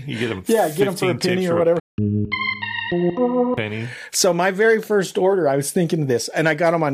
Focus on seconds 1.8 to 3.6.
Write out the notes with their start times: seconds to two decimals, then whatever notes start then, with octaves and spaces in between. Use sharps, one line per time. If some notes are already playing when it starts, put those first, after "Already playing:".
1.98 G#2
2.32 C6
2.62 A#5
2.92 F3
3.17 B3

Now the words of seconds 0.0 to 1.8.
You get them. Yeah, get them for a penny or a whatever.